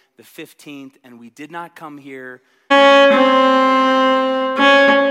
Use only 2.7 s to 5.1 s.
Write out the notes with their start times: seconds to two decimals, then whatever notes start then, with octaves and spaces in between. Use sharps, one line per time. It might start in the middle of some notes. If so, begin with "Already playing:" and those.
Already playing: C#4
3.14 C4
4.57 C#4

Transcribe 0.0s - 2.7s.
the 15th, and we did not come here